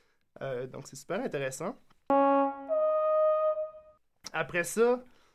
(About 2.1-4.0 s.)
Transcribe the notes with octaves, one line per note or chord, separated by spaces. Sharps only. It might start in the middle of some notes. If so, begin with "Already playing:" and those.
Already playing: C#4
D#5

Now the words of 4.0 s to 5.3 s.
Après ça,